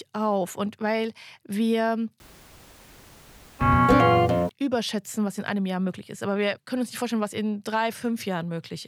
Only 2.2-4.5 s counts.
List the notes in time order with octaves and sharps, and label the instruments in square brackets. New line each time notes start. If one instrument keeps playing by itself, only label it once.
[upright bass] F#1 C#2 [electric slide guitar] B2 [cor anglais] C#4
[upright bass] F2
[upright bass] F#2 A#2 [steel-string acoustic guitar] B3 C4 D4
[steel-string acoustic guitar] E2 [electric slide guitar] F4
[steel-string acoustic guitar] F2 [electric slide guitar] F3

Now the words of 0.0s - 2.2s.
auf. Und weil wir